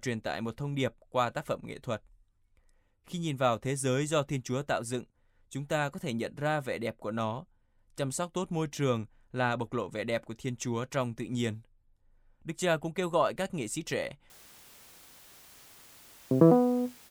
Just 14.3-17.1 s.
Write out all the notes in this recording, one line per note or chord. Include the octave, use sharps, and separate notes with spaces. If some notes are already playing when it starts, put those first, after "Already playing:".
C3
E3
B3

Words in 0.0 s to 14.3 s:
truyền tải một thông điệp qua tác phẩm nghệ thuật. Khi nhìn vào thế giới do Thiên Chúa tạo dựng, chúng ta có thể nhận ra vẻ đẹp của nó. Chăm sóc tốt môi trường là bộc lộ vẻ đẹp của Thiên Chúa trong tự nhiên. Đức cha cũng kêu gọi các nghệ sĩ trẻ